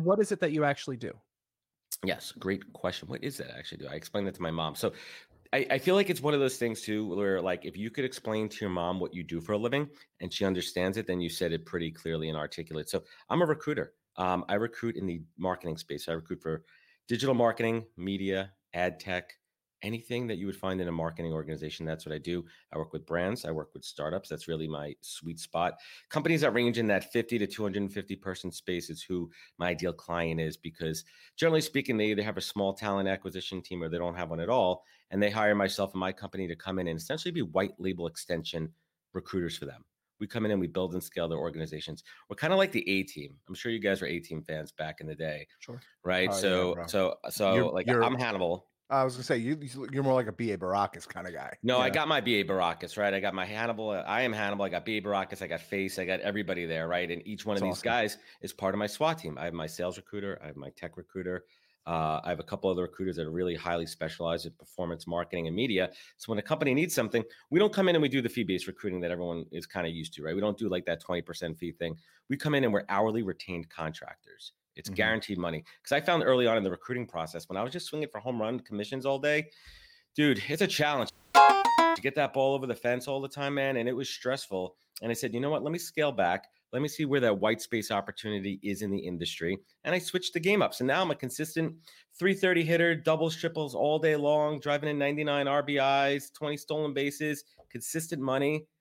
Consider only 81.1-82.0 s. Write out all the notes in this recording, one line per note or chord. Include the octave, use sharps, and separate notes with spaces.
G#4 C5 C#5 F5
G4
A#5
E4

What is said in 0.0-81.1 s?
what is it that you actually do? Yes, great question. What is that actually do? I explained that to my mom. So I, I feel like it's one of those things too, where like if you could explain to your mom what you do for a living and she understands it, then you said it pretty clearly and articulate. So I'm a recruiter. Um, I recruit in the marketing space. I recruit for digital marketing, media, ad tech, anything that you would find in a marketing organization. That's what I do. I work with brands. I work with startups. That's really my sweet spot. Companies that range in that 50 to 250 person space is who my ideal client is because generally speaking, they either have a small talent acquisition team or they don't have one at all. And they hire myself and my company to come in and essentially be white label extension recruiters for them. We come in and we build and scale their organizations. We're kind of like the A team. I'm sure you guys were A team fans back in the day, Sure. right? Oh, yeah, so, bro. so, so like you're- I'm Hannibal. I was gonna say you you're more like a BA Baracus kind of guy. No, I got my BA Baracus, right? I got my Hannibal. I am Hannibal. I got BA Baracus. I got Face. I got everybody there, right? And each one of That's these awesome. guys is part of my SWAT team. I have my sales recruiter. I have my tech recruiter. Uh, I have a couple other recruiters that are really highly specialized in performance marketing and media. So when a company needs something, we don't come in and we do the fee-based recruiting that everyone is kind of used to, right? We don't do like that 20% fee thing. We come in and we're hourly retained contractors. It's Mhm. guaranteed money. Because I found early on in the recruiting process, when I was just swinging for home run commissions all day, dude, it's a challenge.